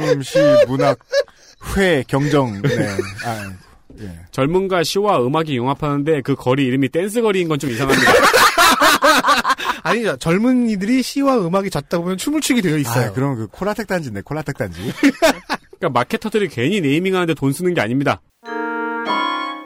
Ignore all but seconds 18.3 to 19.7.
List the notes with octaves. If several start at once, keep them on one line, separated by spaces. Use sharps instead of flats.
A#3 D#4 G#4 A4
C#4 D#4 F4 C5 G5 B5 C#6